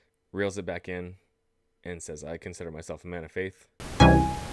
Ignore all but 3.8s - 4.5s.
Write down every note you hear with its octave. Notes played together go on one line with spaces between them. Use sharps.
C#2 C3 E3 G3 G#5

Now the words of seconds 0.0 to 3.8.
reels it back in and says, I consider myself a man of faith.